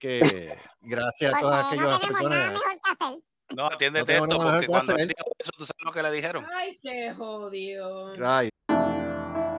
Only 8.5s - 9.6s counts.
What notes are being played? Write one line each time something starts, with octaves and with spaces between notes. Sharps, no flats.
F2 C3 E3 A3 D4
E4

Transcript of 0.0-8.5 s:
que gracias a todas aquellas no tenemos nada personas. No atiéndete tengo esto, porque que cuando él dijo eso, tú sabes lo que le dijeron. Ay, se jodió. Ay,